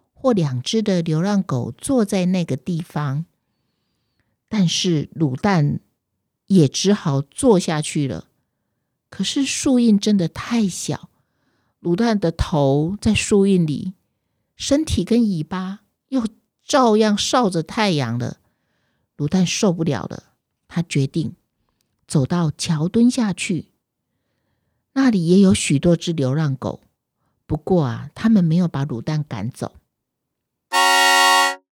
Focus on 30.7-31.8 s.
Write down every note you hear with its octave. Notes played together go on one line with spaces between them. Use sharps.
C#4 F#4 A#5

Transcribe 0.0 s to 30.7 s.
或两只的流浪狗坐在那个地方，但是卤蛋也只好坐下去了。可是树印真的太小，卤蛋的头在树印里。身体跟尾巴又照样晒着太阳了，卤蛋受不了了，他决定走到桥墩下去。那里也有许多只流浪狗，不过啊，他们没有把卤蛋赶走。